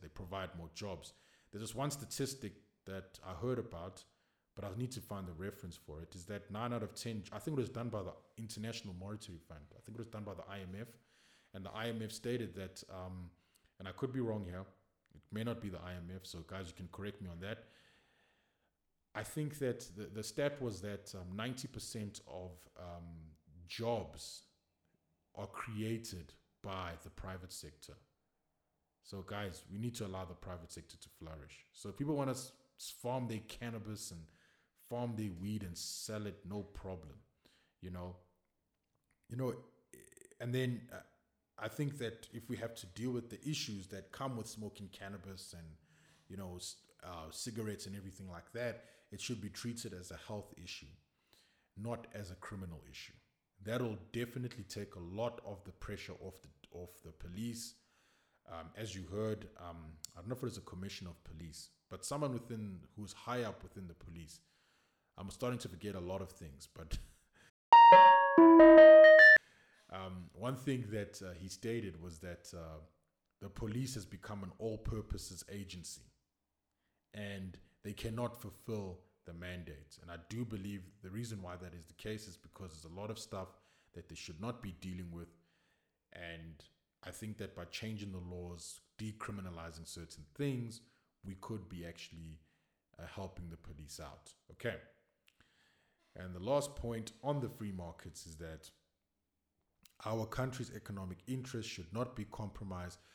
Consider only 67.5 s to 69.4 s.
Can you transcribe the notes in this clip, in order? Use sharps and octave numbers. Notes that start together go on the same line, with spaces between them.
A#5
C#5
E4
D#5
D#5
A#6
A6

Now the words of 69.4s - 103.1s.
um, one thing that uh, he stated was that uh, the police has become an all-purposes agency, and they cannot fulfill the mandate. And I do believe the reason why that is the case is because there's a lot of stuff that they should not be dealing with, and I think that by changing the laws, decriminalizing certain things, we could be actually uh, helping the police out. Okay. And the last point on the free markets is that our country's economic interests should not be compromised